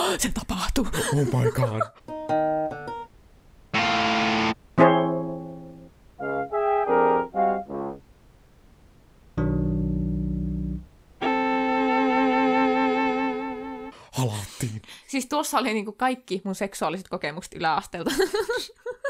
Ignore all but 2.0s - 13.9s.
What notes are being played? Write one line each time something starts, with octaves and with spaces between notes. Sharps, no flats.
D#4
D#3
D3
A#4
A2 F4
E3 C4 E4 G#4 C5 C#5
C#2 F5
G#4 E5 G5
F2 D4 G4 G#4 A#4
G3 G#3 C4 F#4 F5
C#2
B1 D#3 F#3 D4
C4 A4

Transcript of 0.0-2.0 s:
se tapahtuu. Oh my god,